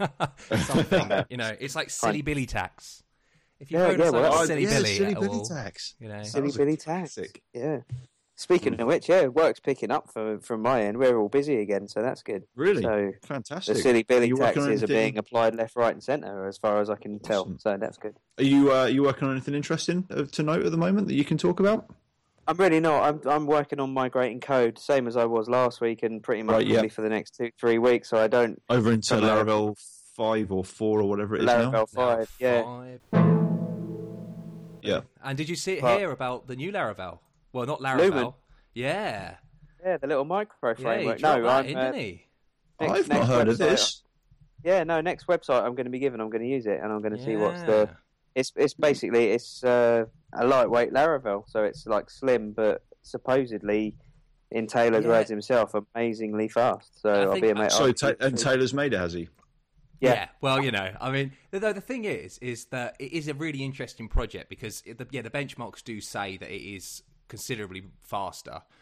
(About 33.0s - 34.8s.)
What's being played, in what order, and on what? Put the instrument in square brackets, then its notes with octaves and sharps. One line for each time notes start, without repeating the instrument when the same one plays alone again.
[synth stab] A#2 E3 F3 G#3 A3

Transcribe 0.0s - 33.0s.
Something, you know, it's like silly Billy tax. If you Yeah, throw yeah, well, like I- silly yeah, Billy, silly at a Billy wall, tax. you know, Silly Billy tax. Yeah. Speaking of which, yeah, work's picking up for, from my end. We're all busy again, so that's good. Really? So Fantastic. the silly Billy you working taxes are being applied left, right, and centre, as far as I can tell. So that's good. Are you uh, you working on anything interesting uh, to note at the moment that you can talk about? I'm really not. I'm I'm working on migrating code, same as I was last week, and pretty much Right, yeah. probably for the next two three weeks. So I don't Over into Laravel five or four or whatever it is now. Laravel five. Yeah, Five.